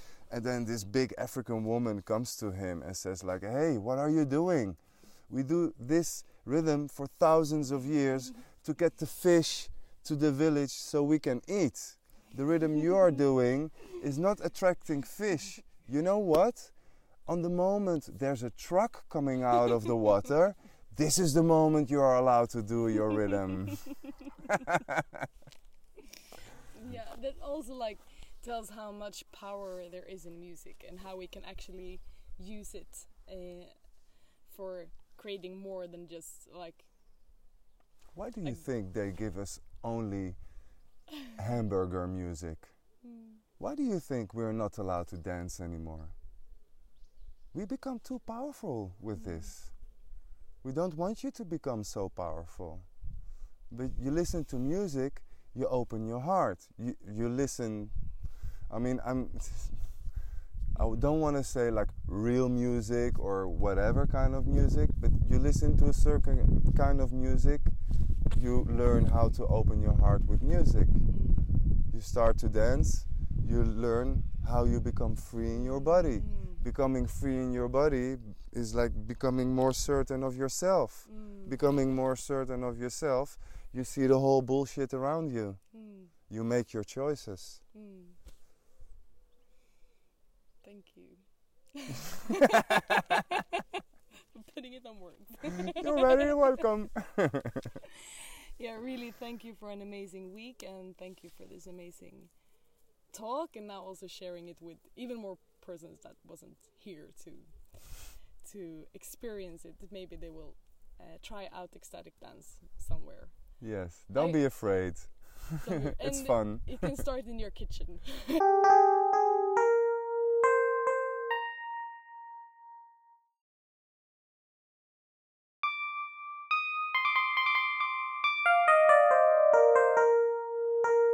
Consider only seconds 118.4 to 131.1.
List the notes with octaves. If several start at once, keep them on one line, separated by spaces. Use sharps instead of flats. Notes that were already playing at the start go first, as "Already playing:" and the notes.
Already playing: G4 G#4
G4
G#4
G#4
A#4
C5
C5
A#5
D6
D#6
C6
D6
C6
C6
D6
C6
D6
D6
F5
D#5
D5
C5
A#4
C5
A#4
A#4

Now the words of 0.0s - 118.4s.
And then this big African woman comes to him and says like, "Hey, what are you doing? We do this rhythm for thousands of years to get the fish to the village so we can eat. The rhythm you are doing is not attracting fish. You know what? On the moment there's a truck coming out of the water, this is the moment you are allowed to do your rhythm. yeah, that also like tells how much power there is in music and how we can actually use it uh, for creating more than just like. Why do you think they give us only hamburger music? Mm. Why do you think we're not allowed to dance anymore? We become too powerful with Mm. this. We don't want you to become so powerful. But you listen to music, you open your heart. You, you listen. I mean, I'm. I don't want to say like real music or whatever kind of music, but you listen to a certain kind of music, you learn how to open your heart with music. Mm. You start to dance, you learn how you become free in your body. Mm. Becoming free in your body is like becoming more certain of yourself. Mm. Becoming more certain of yourself, you see the whole bullshit around you. Mm. You make your choices. Thank you. For putting it on words. You're very welcome. yeah, really thank you for an amazing week and thank you for this amazing talk and now also sharing it with even more persons that wasn't here to to experience it. Maybe they will uh, try out ecstatic dance somewhere. Yes, don't I- be afraid. Somewhere. it's fun. It can start in your kitchen.